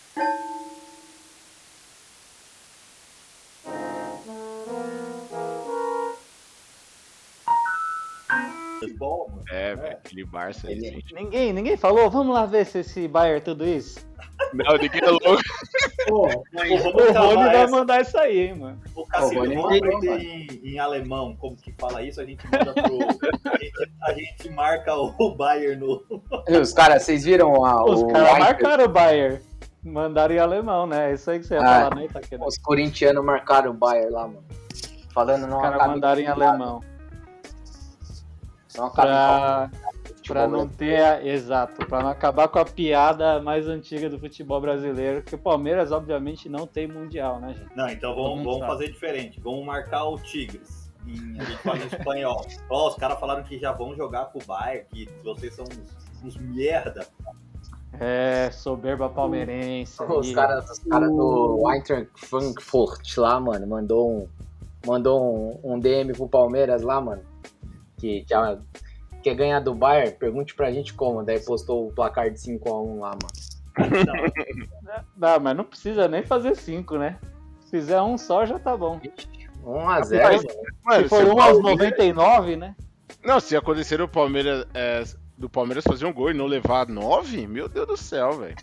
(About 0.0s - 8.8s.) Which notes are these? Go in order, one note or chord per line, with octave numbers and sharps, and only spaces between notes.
D#4 E4 C#5 A5
G#1 D2 C#3 C4 D#4 F4
A3
F2 A#3 B3
E3 A#3 G#4
C#4 A#4 B4
A#5
E6 F#6
B3 C#4 A#5 C6 G6
E4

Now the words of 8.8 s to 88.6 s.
futebol, mano. É, velho, aquele Barça aí. Ele- chance. Ninguém, ninguém falou, vamos lá ver se esse Bayern é tudo isso. Não, ninguém é louco. Pô, O Rony vai mandar isso aí, hein, mano. Rony, vamos mandou, aprender em, em alemão como que fala isso, a gente manda pro. a, gente, a gente marca o Bayern no. Os caras, vocês viram a, Os o caras marcaram o Bayern. Mandaram em alemão, né? É Isso aí que você ia Ah, falar, né, Itaquera? Os corintianos marcaram o Bayern lá, mano. Falando Os não caras acaba mandaram em alemão. Não acaba Pra, pra não ter. A, exato, pra não acabar com a piada mais antiga do futebol brasileiro, que o Palmeiras, obviamente, não tem mundial, né, gente? Não, então vamos, vamos fazer diferente. Vamos marcar o Tigres. Em, a gente fala em espanhol. Ó, os caras falaram que já vão jogar com o Bayern, que vocês são uns, uns merda. É, soberba palmeirense. Os caras os cara do Eintracht Frankfurt lá, mano, mandou um, mandou um, um DM pro Palmeiras lá, mano, que já quer ganhar do Bayern, pergunte pra gente como, daí postou o placar de 5x1 lá, mano. Não, mas não precisa nem fazer cinco, né? Se fizer um só, já tá bom. 1x0, Mas- mano. Mano, Se for se um o aos Palmeiras- 99, né? Não, se acontecer o Palmeiras. é, do Palmeiras fazer um gol e não levar nove, meu Deus do céu, velho.